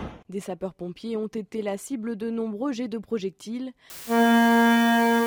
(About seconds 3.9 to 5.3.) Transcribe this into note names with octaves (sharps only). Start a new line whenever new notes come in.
A#3